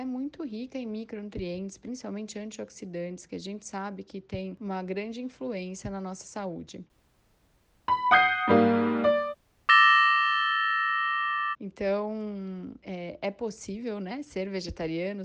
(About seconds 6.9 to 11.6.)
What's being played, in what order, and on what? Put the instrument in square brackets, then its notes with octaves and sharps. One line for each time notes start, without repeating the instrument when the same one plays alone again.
[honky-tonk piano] B5
F#5 D#6 G6 C7
G#2 G3 A#3
D5
[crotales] D6 E6 A6 A#6 E7 G7